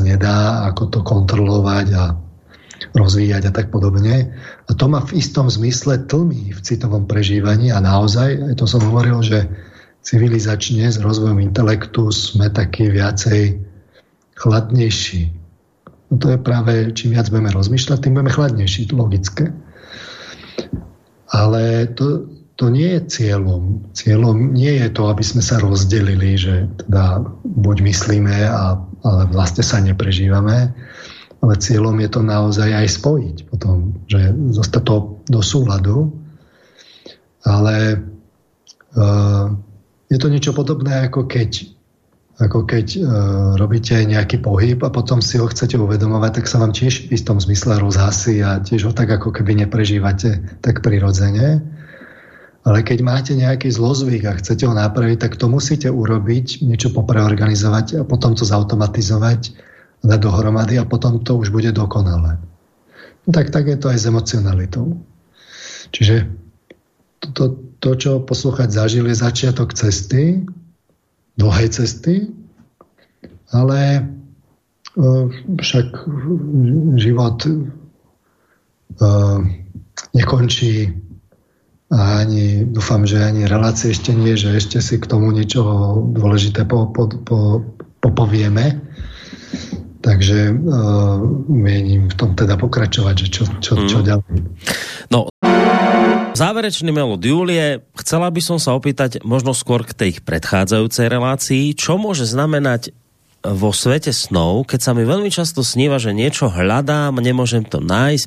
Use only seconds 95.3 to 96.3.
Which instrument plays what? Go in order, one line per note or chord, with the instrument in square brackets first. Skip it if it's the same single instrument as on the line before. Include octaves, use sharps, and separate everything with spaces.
[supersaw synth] F#3 G3 A3 A#3 F4 F#5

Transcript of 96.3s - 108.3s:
záverečný melod Julie, chcela by som sa opýtať možno skôr k tej predchádzajúcej relácii, čo môže znamenať vo svete snov, keď sa mi veľmi často sníva, že niečo hľadám, nemôžem to nájsť,